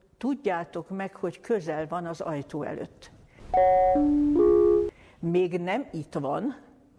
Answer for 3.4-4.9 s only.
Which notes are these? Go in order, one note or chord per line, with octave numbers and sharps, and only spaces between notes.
C#5 F#5
D4
F4 G#4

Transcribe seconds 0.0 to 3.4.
tudjátok meg, hogy közel van az ajtó előtt.